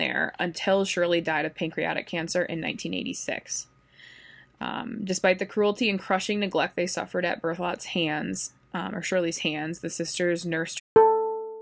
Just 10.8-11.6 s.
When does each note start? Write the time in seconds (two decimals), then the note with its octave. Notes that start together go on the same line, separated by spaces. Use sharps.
10.96 A4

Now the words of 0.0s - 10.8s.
there until Shirley died of pancreatic cancer in 1986. Um, despite the cruelty and crushing neglect they suffered at Berthold's hands, um, or Shirley's hands, the sisters nursed